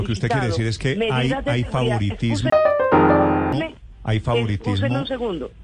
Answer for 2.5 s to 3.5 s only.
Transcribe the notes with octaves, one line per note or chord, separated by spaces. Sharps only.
D#5
D5
C5
F1 F2 D#3 G#3 A#4
D5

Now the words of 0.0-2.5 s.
lo que usted quiere decir es que hay, hay favoritismo.